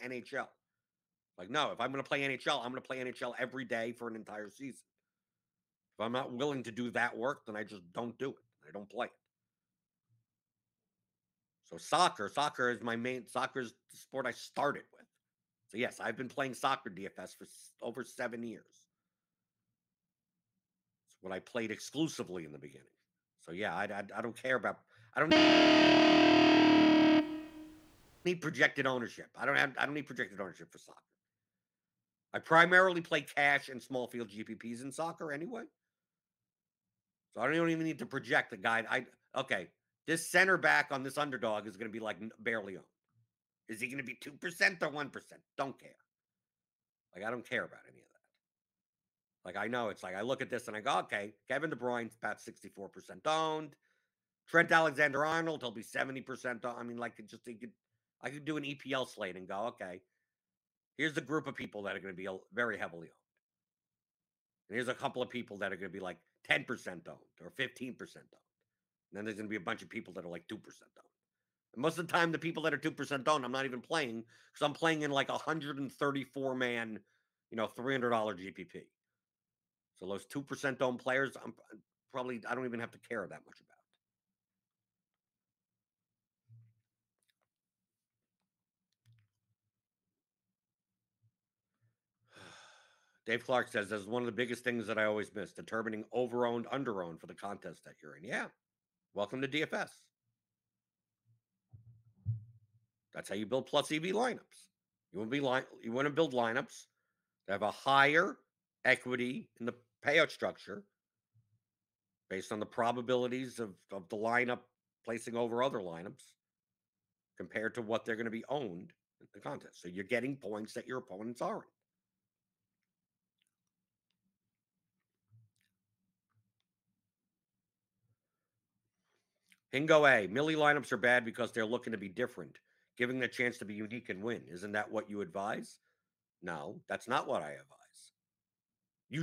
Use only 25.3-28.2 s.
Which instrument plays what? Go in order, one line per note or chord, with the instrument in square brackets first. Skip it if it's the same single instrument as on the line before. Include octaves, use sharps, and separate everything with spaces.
[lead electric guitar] D#4 F4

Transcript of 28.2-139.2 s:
need projected ownership. I don't have. I don't need projected ownership for soccer. I primarily play cash and small field GPPs in soccer anyway. So I don't even need to project the guy. I okay. This center back on this underdog is going to be like barely owned. Is he going to be two percent or one percent? Don't care. Like I don't care about any of that. Like I know it's like I look at this and I go, okay, Kevin De Bruyne's about sixty-four percent owned. Trent Alexander Arnold, he'll be 70%. I mean, like, just he could, I could do an EPL slate and go, okay, here's the group of people that are going to be very heavily owned. And here's a couple of people that are going to be like 10% owned or 15% owned. And then there's going to be a bunch of people that are like 2% owned. And most of the time, the people that are 2% owned, I'm not even playing because I'm playing in like a 134 man, you know, $300 GPP. So those 2% owned players, I'm probably, I don't even have to care that much about. Dave Clark says that's one of the biggest things that I always miss determining over-owned, under-owned for the contest that you're in. Yeah. Welcome to DFS. That's how you build plus EV lineups. You want to be line, you want to build lineups that have a higher equity in the payout structure based on the probabilities of, of the lineup placing over other lineups compared to what they're going to be owned in the contest. So you're getting points that your opponents aren't. Hingo A. Millie lineups are bad because they're looking to be different, giving the chance to be unique and win. Isn't that what you advise? No, that's not what I advise. You